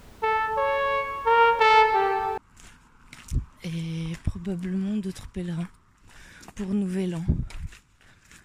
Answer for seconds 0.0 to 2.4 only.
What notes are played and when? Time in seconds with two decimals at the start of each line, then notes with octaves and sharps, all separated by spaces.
0.23 A4
0.57 C#5
1.26 A#4
1.60 A4
1.94 G4